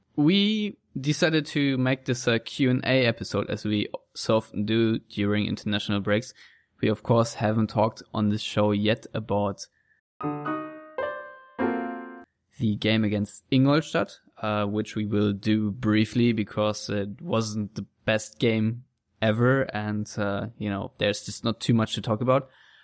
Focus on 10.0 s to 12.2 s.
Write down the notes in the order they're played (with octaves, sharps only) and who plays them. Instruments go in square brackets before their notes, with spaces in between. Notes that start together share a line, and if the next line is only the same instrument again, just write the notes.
[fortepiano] D3 D#6
D#4 C#6 D#6 F#6
C5 D5
A#3 C4 F4 F#4 A4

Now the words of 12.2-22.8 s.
the game against Ingolstadt, uh, which we will do briefly because it wasn't the best game ever and uh, you know, there's just not too much to talk about.